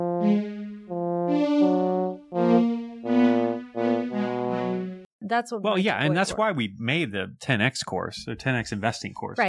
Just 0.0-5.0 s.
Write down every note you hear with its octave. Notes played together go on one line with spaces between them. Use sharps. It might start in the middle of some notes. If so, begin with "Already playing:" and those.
Already playing: F3
G#3
F3
D4
F#3
F3 A#3
A#2 B3
A#2 B3
B2 G#3
F#3